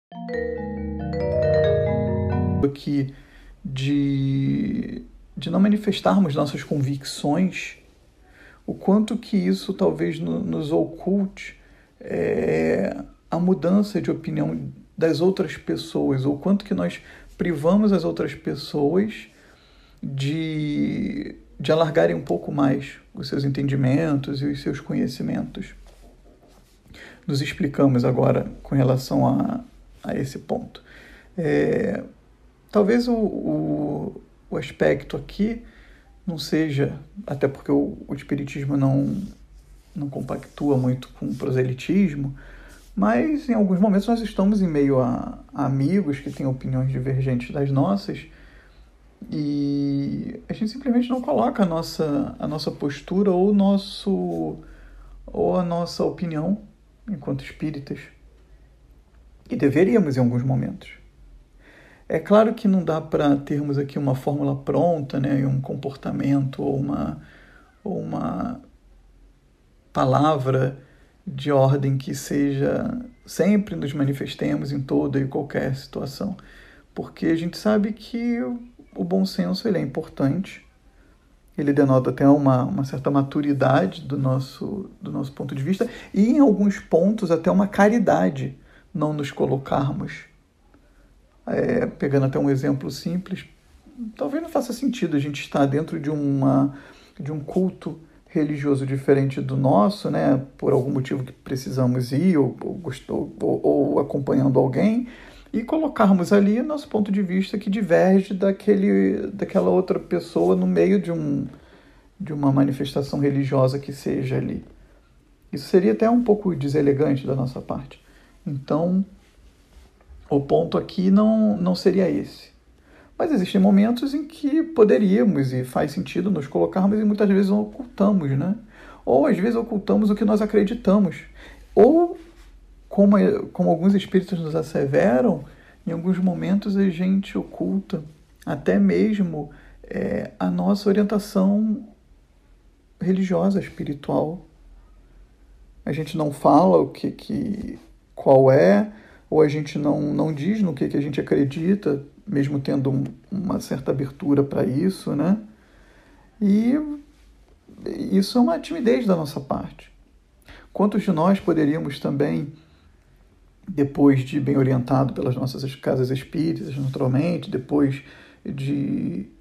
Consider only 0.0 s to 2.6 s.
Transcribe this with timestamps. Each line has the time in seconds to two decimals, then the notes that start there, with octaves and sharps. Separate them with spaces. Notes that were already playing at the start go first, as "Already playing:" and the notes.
0.12 F3 A#3
0.29 B4
0.33 D#2 A#4
0.56 D3 G#3
0.77 D#2
0.99 D3 F3
1.13 B4
1.20 F#2 D5
1.32 D#5
1.43 D3 F3 A#4
1.54 A#4
1.64 A#2 G#4
1.86 G#3 B3
2.08 F#2
2.30 D3 F#3 B3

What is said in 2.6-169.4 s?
aqui de, de não manifestarmos nossas convicções, o quanto que isso talvez no, nos oculte é, a mudança de opinião das outras pessoas, ou quanto que nós privamos as outras pessoas de, de alargarem um pouco mais os seus entendimentos e os seus conhecimentos. Nos explicamos agora com relação a, a esse ponto. É, talvez o, o, o, aspecto aqui não seja, até porque o, o Espiritismo não, não compactua muito com o proselitismo, mas em alguns momentos nós estamos em meio a, amigos que têm opiniões divergentes das nossas e a gente simplesmente não coloca a nossa, a nossa postura ou, nosso, ou a nossa opinião enquanto espíritas. E deveríamos em alguns momentos. É claro que não dá para termos aqui uma fórmula pronta, né, um comportamento ou uma, ou uma palavra de ordem que seja sempre nos manifestemos em toda e qualquer situação, porque a gente sabe que o bom senso ele é importante, ele denota até uma, uma certa maturidade do nosso, do nosso ponto de vista e em alguns pontos até uma caridade não nos colocarmos. É, pegando até um exemplo simples, talvez não faça sentido a gente estar dentro de, uma, de um culto religioso diferente do nosso, né, por algum motivo que precisamos ir ou, ou, ou, ou acompanhando alguém, e colocarmos ali nosso ponto de vista que diverge daquele, daquela outra pessoa no meio de, um, de uma manifestação religiosa que seja ali. Isso seria até um pouco deselegante da nossa parte. Então, o ponto aqui não, não seria esse. Mas existem momentos em que poderíamos e faz sentido nos colocarmos e muitas vezes ocultamos, né? Ou às vezes ocultamos o que nós acreditamos. Ou, como, como alguns espíritos nos asseveram, em alguns momentos a gente oculta até mesmo é, a nossa orientação religiosa, espiritual. A gente não fala o que, que qual é, ou a gente não, não diz no que, que a gente acredita, mesmo tendo um, uma certa abertura para isso, né? E isso é uma timidez da nossa parte. Quantos de nós poderíamos também, depois de bem orientado pelas nossas casas espíritas, naturalmente, depois de,